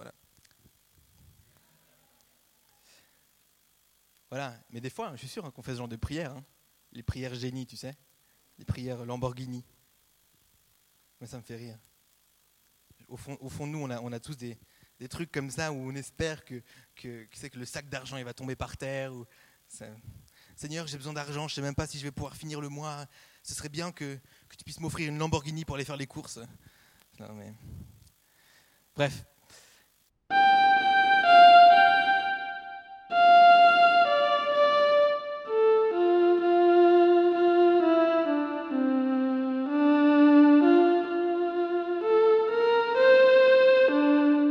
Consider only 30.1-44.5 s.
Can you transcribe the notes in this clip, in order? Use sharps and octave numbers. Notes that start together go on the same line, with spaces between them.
G5
G5
F5
G5
F5
D5
D5
A4
F4
F4
F4
E4
D4
C4
D4
F4
F4
A4
A#4
C5
D4